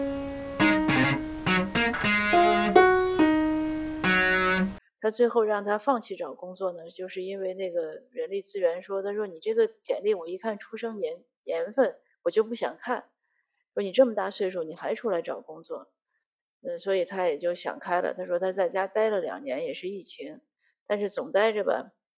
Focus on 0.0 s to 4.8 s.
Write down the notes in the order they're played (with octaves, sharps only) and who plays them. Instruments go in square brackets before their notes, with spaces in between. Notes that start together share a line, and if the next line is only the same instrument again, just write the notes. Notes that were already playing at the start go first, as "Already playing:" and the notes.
Already playing: [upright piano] C#4
[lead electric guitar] G#3 [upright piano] D#4
[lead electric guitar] C#3
C3
C#3
F#3
A#3
G#3
[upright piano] F4
F#4
D#4
[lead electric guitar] F#3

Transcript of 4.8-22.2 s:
他最后让他放弃找工作呢，就是因为那个人力资源说：“他说你这个简历我一看出生年年份，我就不想看。说你这么大岁数你还出来找工作，嗯，所以他也就想开了。他说他在家待了两年也是疫情，但是总待着吧，